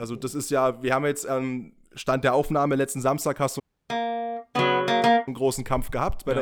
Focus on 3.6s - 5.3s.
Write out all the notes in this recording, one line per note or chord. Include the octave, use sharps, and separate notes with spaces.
A#3
C#3 F#3 B3
A#3
A#3